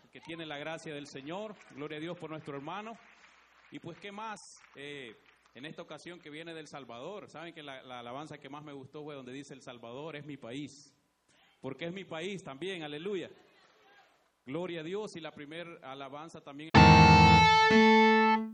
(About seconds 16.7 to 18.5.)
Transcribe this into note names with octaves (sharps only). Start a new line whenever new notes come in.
E2 G#2 D#3 A4 A5
A3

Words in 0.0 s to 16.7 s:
Que tiene la gracia del Señor. Gloria a Dios por nuestro hermano. Y pues, ¿qué más? Eh, en esta ocasión que viene del Salvador, saben que la, la alabanza que más me gustó fue donde dice el Salvador es mi país. Porque es mi país también, aleluya. Gloria a Dios y la primera alabanza, también